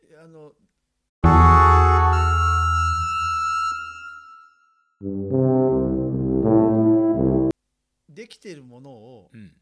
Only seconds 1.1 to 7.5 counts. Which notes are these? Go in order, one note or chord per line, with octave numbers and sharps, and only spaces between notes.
E2 F#4 G#4 A4
E6 F6
G2
C3
C2
C2
A2
E4
C2